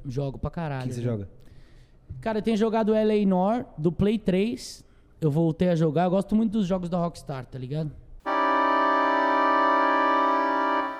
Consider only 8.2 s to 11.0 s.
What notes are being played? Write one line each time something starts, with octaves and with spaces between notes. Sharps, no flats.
C#4 D#4 E4 G4 D5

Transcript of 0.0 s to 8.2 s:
Jogo pra O caralho. que, que você joga? Cara, eu tenho jogado LA Nor do Play 3. Eu voltei a jogar. Eu gosto muito dos jogos da Rockstar, tá ligado?